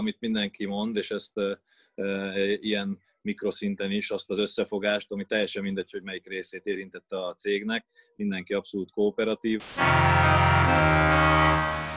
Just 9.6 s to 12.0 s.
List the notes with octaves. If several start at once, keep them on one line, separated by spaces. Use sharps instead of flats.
F2 C3 D#3 C#4
D#4
D#2 D#3 C4
C#4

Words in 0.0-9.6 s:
amit mindenki mond, és ezt e, ilyen mikroszinten is azt az összefogást, ami teljesen mindegy, hogy melyik részét érintette a cégnek. Mindenki abszolút kooperatív